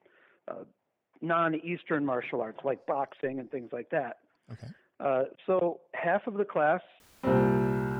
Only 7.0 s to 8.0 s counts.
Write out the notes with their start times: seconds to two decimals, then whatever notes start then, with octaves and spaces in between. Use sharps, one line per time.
7.23 C2 A#2 G3 C4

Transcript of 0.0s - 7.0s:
uh non Eastern martial arts like boxing and things like that. Okay. Uh, so, half of the class,